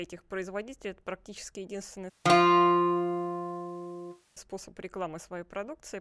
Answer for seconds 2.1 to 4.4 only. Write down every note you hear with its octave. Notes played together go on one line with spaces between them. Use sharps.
F3 F4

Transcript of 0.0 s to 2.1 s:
этих производителей это практически единственный